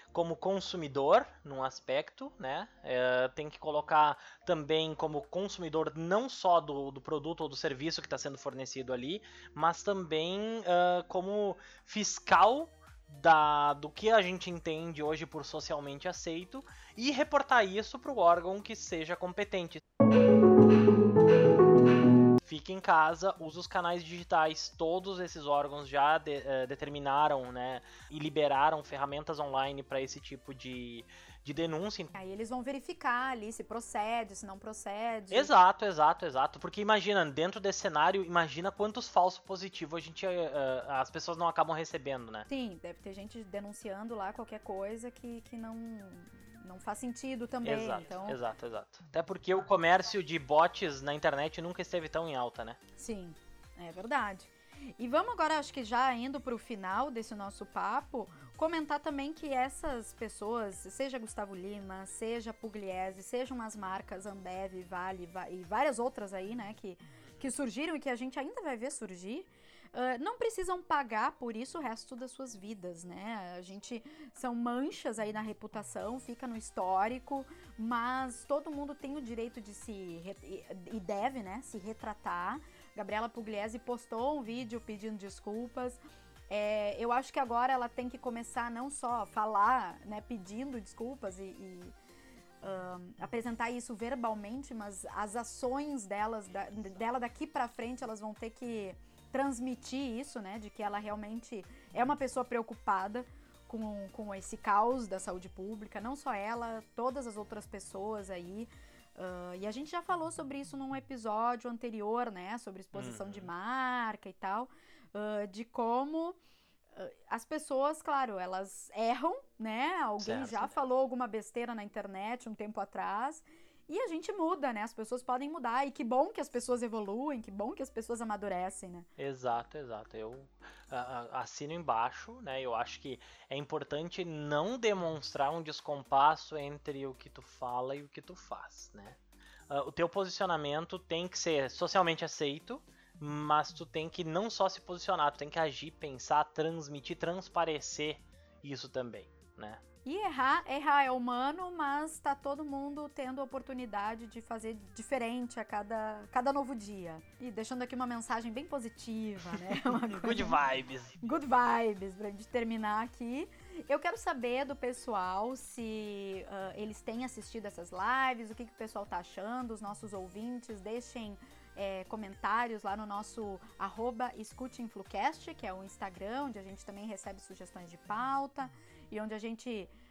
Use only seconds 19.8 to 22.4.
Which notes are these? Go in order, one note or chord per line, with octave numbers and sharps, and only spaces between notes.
A2 C#5
B4
A3 G#4
F#4
A2 G#4
G#3
E3 A4
B4
E3 G#4
F#4
B2
B2